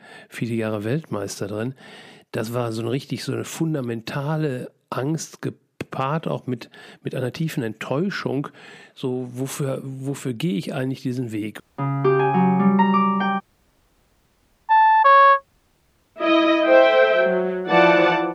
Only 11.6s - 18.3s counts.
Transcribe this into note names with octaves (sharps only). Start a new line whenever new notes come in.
C#3
G4
G#5
F#3
G3
A#5
D6
G5
A5
C#5
E4 D#5
A4 C5 E5 G5
F#3
E3 F3 D5 F#5 A5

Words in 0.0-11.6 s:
viele Jahre Weltmeister drin. Das war so eine richtig so eine fundamentale Angst gepaart auch mit, mit einer tiefen Enttäuschung, so wofür, wofür gehe ich eigentlich diesen Weg?